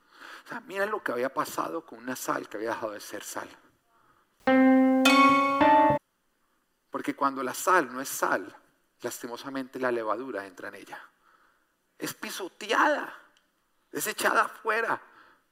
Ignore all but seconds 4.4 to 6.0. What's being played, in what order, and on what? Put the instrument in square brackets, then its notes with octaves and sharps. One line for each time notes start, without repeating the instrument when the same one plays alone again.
[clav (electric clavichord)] C4
[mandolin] C#4 C#6
[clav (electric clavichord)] D4 D#4 A5